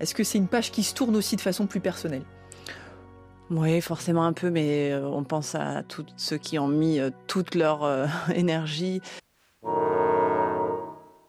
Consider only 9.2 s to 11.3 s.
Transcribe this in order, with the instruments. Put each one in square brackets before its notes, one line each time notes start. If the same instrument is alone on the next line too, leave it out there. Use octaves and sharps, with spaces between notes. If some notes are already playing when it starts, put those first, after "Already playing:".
[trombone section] F#2 A2 D#3 [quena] A#5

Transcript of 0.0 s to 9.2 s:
Est-ce que c'est une page qui se tourne aussi de façon plus personnelle? Oui, forcément un peu, mais euh, on pense à tous ceux qui ont mis euh, toute leur euh, énergie